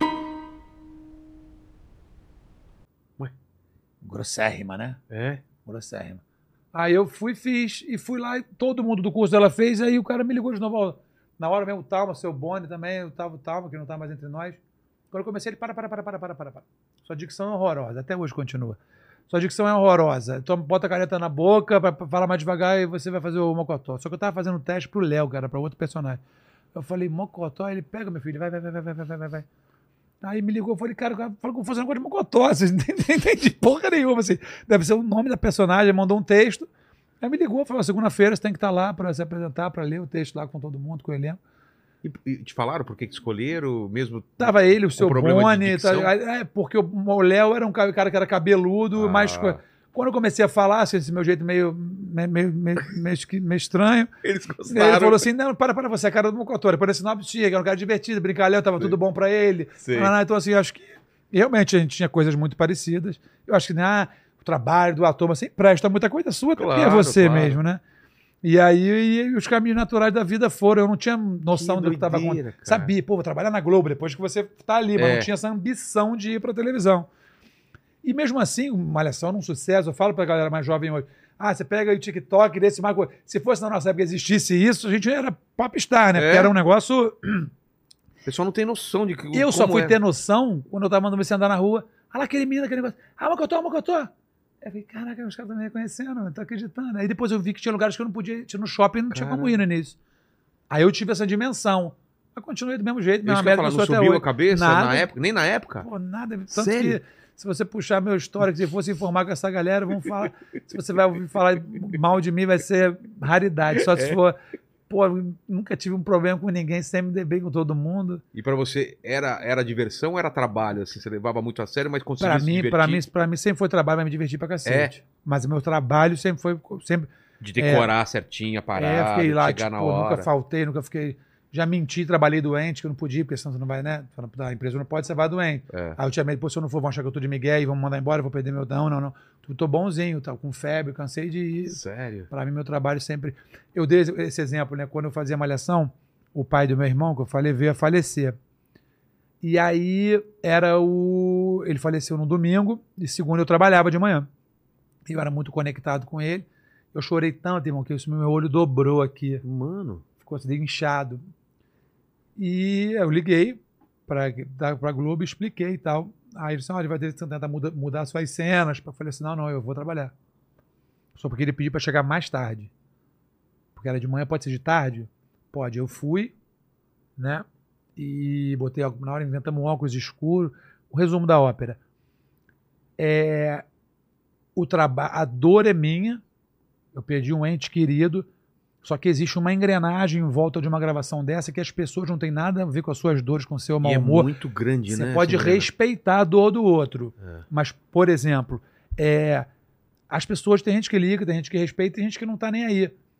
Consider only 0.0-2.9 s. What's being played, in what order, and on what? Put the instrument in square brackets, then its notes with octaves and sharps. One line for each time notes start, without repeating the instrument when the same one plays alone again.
[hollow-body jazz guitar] D#4 B5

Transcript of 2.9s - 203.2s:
Ué? Grossérrima, né? É? Grossérrima. Aí eu fui, fiz, e fui lá, e todo mundo do curso dela fez, aí o cara me ligou de novo. Na hora mesmo, o Talma, seu Boni também, o Talma, o Talma, que não tá mais entre nós. Quando eu comecei, ele para, para, para, para, para, para, para. Sua dicção é horrorosa, até hoje continua sua dicção é horrorosa. Então bota a careta na boca, pra, falar mais devagar e você vai fazer o mocotó. Só que eu tava fazendo um teste pro Léo, cara, pra outro personagem. Eu falei, mocotó, ele pega, meu filho, vai, vai, vai, vai, vai, vai, vai. Aí me ligou, eu falei, cara, falou como fazer um negócio de mocotó, vocês não entendi porra nenhuma, assim. Deve ser o nome da personagem, mandou um texto. Aí me ligou, falou, segunda-feira você tem que estar lá para se apresentar, para ler o texto lá com todo mundo, com o elenco. E, e te falaram por que escolheram? Mesmo. Tava ele, o seu Boni, tá- é, porque o Léo era um ca- cara que era cabeludo, Ah. quando eu comecei a falar, assim, esse meu jeito meio, meio, meio, meio, meio estranho, Eles ele gostaram. falou assim, não, para, para, você é a cara do Mocotório, por esse nome chega, era um cara divertido, brincalhão, tava tudo bom pra ele. Ah, então assim, acho que realmente a gente tinha coisas muito parecidas. Eu acho que, né, ah, o trabalho do ator, mas sempre presta muita coisa sua, porque é Claro, você claro. mesmo, né? E aí e os caminhos naturais da vida foram. Eu não tinha noção Que do que estava acontecendo. Sabia, pô, vou trabalhar na Globo depois que você tá ali, mas É. não tinha essa ambição de ir pra televisão. E mesmo assim, Malhação era um sucesso. Eu falo pra galera mais jovem hoje. Ah, você pega o TikTok desse Marco. Se fosse na nossa época existisse isso, a gente era popstar, né? É. Porque era um negócio O pessoal não tem noção de que. Eu só fui é. ter noção quando eu tava mandando você andar na rua. Ah lá, aquele menino, aquele negócio. Ah, Mocotó, Mocotó. Eu falei, caraca, os caras estão me reconhecendo, não tô acreditando. Aí depois eu vi que tinha lugares que eu não podia, tinha no shopping, não tinha como ir no início. Aí eu tive essa dimensão. Mas continuei do mesmo jeito, Isso mesma que eu ia merda falar, que não eu sou até subiu hoje. a cabeça Nada. na época? Nem na época? Pô, nada. Tanto Sério? que se você puxar meu histórico, se fosse informar com essa galera, vão falar. se você vai ouvir falar mal de mim, vai ser raridade. Só É. se for. Pô, nunca tive um problema com ninguém, sempre me dei bem com todo mundo. E pra você, era, era diversão ou era trabalho? Assim, você levava muito a sério, mas conseguia Pra se mim, divertir? pra, mim, pra mim sempre foi trabalho, mas me divertir pra cacete. Mas o meu trabalho sempre foi. Sempre, De decorar certinho a é, parada, fiquei lá, chegar tipo, na hora. nunca faltei, nunca fiquei. Já menti, trabalhei doente, que eu não podia, porque senão você não vai, né? Falando, "Ah, A empresa não pode, você vai doente. É. Aí eu tinha medo, pô, se eu não for, vão achar que eu tô de Miguel e vão me mandar embora, eu vou perder meu. Não, não, não. Tô, tô bonzinho, tá, com febre, cansei de ir. Sério? Para mim, meu trabalho sempre. Eu dei esse- esse exemplo, né? Quando eu fazia malhação, o pai do meu irmão, que eu falei, veio a falecer. E aí era o. Ele faleceu no domingo, e segunda eu trabalhava de manhã. Eu era muito conectado com ele. Eu chorei tanto, irmão, que isso, meu olho dobrou aqui. Mano. Ficou assim, inchado. E eu liguei para a Globo expliquei e tal. Aí ele disse: olha, vai ter que tentar muda- mudar suas cenas. Eu falei assim: não, não, eu vou trabalhar. Só porque ele pediu para chegar mais tarde. Porque era de manhã, pode ser de tarde? Pode. Eu fui, né? E botei na hora, inventamos um óculos escuro. O resumo da ópera. É, o traba a dor é minha. Eu perdi um ente querido. Só que existe uma engrenagem em volta de uma gravação dessa que as pessoas não têm nada a ver com as suas dores, com o seu mau E é humor. muito grande, Você né? pode essa grana? respeitar a dor do outro. É. Mas, por exemplo, é, as pessoas, tem gente que liga, tem gente que respeita, tem gente que não está nem aí.